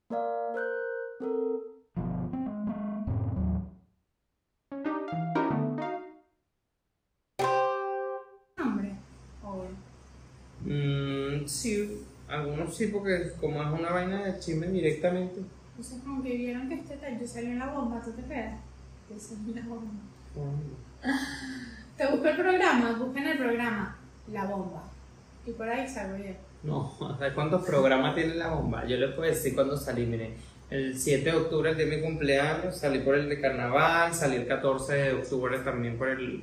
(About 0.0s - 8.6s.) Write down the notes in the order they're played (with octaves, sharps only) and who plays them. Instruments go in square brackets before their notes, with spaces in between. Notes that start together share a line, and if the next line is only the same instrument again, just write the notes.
[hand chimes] A#3 A#4 D5 F5
A#4 C5 F#6 G6
C4 A4 A#4
[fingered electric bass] G1 B2 F3
C4
G#3
G#3 A#3
F#2 A2 C#3 C4
A1 D#2 F#3
[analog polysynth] C#4
D4 D#4 G4
E3 F5
C#4 D#4 E4 F#4 G4 A#4
D3 A3 B3
D#4 F#4 F5
[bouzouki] G4 G#4 C5